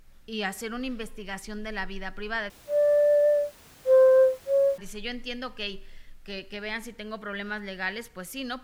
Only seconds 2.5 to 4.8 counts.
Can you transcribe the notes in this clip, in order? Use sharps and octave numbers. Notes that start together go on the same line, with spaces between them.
D5
C5
C#5